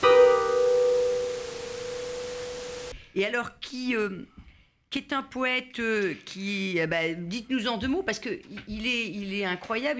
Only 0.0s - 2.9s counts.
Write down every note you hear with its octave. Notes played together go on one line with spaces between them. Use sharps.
G4 A#4 B4 D6 D#6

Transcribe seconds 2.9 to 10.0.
Et alors qui qui est un poète euh, qui euh, bah, dites-nous en deux mots parce que il est il est incroyable.